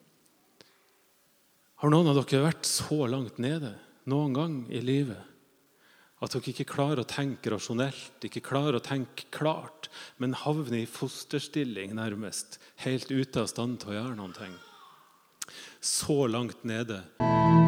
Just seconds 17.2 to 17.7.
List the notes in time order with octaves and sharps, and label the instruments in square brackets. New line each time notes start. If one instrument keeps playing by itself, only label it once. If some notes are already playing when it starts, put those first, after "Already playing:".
Already playing: [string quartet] E2 B2 A3 E4
[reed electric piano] E3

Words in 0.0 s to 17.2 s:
Har noen av dere vært så langt nede noen gang i livet at dere ikke klarer å tenke rasjonelt, ikke klarer å tenke klart, men havner i fosterstilling nærmest, helt ute av stand til å gjøre noen ting? Så langt nede